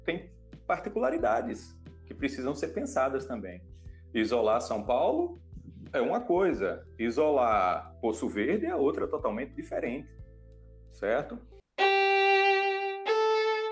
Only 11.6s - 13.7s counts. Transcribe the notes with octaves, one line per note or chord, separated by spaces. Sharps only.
G4
A4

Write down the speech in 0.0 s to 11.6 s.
têm particularidades que precisam ser pensadas também. Isolar São Paulo é uma coisa, isolar Poço Verde é outra totalmente diferente, certo?